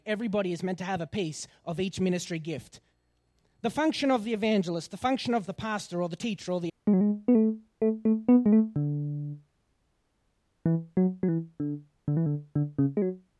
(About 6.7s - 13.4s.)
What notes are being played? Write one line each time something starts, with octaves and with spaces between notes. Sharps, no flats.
G#3
F#3
G#3
B3
A3
A3
A3
B3
G#3
A3
D3
E3
F#3
F#3
E3
D3
D3
E3
D3
D3
C#3
G#3
F#3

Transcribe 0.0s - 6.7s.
Everybody is meant to have a piece of each ministry gift. The function of the evangelist, the function of the pastor or the teacher or the